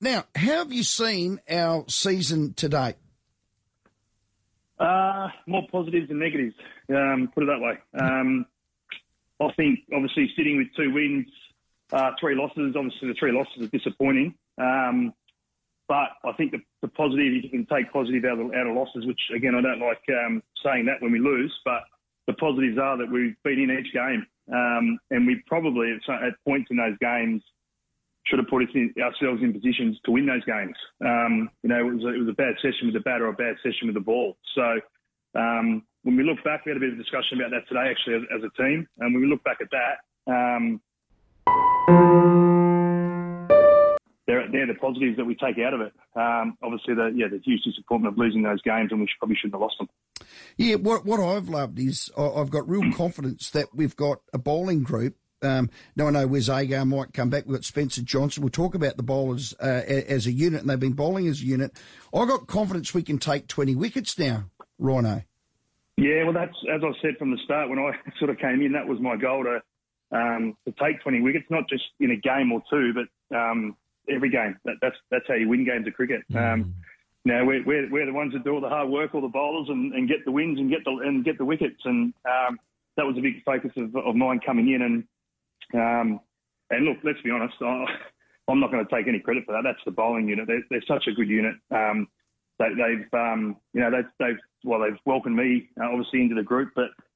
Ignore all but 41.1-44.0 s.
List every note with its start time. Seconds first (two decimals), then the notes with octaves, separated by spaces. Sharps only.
41.47 B5
41.88 F3
43.50 D5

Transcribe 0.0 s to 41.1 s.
Now, how have you seen our season to date? Uh, more positives than negatives. Um, put it that way. Um, I think obviously sitting with two wins, uh, three losses. Obviously, the three losses are disappointing. Um, but I think the, the positive, you can take positive out of, out of losses, which again, I don't like um, saying that when we lose, but the positives are that we've been in each game. Um, and we probably at, points in those games should have put in, ourselves in positions to win those games. Um, you know, it was, a, it was a bad session with the bat or a bad session with the ball. So um, when we look back, we had a bit of discussion about that today, actually, as, as a team. And when we look back at that, um,